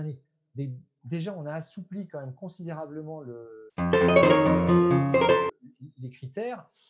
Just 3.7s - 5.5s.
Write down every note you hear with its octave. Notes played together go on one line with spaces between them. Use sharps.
F2
A4 C5
F2
D#5
C#5
D#3 C5
A#4 C#5
F2
F3
C#3
F2 C5
A#4
A4 C5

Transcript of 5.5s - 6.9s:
les critères.